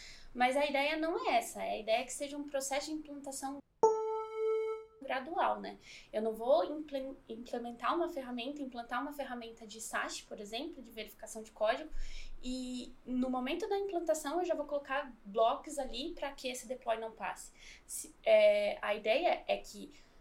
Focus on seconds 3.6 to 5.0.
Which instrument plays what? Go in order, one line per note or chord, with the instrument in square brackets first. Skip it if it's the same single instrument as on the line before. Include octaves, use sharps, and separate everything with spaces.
[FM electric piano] A4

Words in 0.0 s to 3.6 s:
Mas a ideia não é essa, a ideia é que seja um processo de implantação